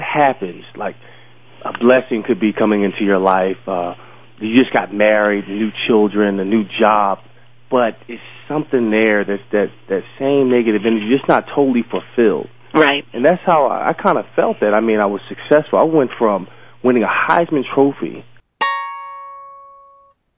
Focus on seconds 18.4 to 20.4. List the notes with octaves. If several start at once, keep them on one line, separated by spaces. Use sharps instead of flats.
C#5 A#5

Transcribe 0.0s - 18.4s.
happens, like a blessing could be coming into your life. Uh, you just got married, new children, a new job, but it's something there that's that that same negative energy, just not totally fulfilled. right And that's how I, I kind of felt that. I mean, I was successful. I went from winning a Heisman Trophy